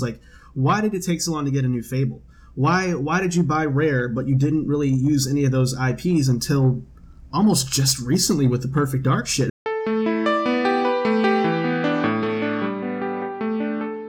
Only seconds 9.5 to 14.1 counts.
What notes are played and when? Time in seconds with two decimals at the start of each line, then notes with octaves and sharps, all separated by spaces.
9.66 A4
9.86 A3
10.06 E4
10.26 D5
10.46 B3
10.65 G4
10.85 B4
11.05 A3
11.24 G4
11.44 E3
11.64 B3
11.84 D4
12.04 A2
12.23 A3
12.42 D4
12.62 G3
12.82 B3
13.02 G4
13.22 G4
13.41 A3
13.60 D4
13.81 A4